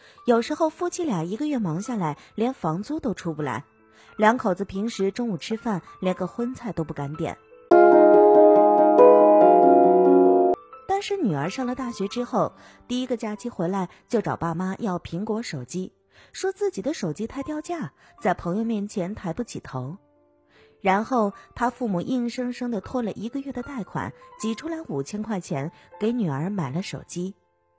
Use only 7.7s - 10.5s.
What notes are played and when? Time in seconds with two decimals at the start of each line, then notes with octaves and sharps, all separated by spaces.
7.71 G#3 F4
7.92 D#4
8.14 G#3
8.34 D#4
8.56 G#3
8.78 D#4
8.98 G#3 B4
9.20 D#4
9.41 F#3 F5
9.62 C#4 F4
9.84 F#3
10.05 C#4 F4
10.26 A#3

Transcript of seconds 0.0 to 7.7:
有时候夫妻俩一个月忙下来，连房租都出不来。两口子平时中午吃饭连个荤菜都不敢点，